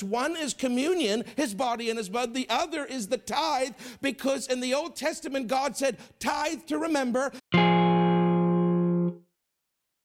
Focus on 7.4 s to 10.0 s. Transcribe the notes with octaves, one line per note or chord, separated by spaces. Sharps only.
F3 G#4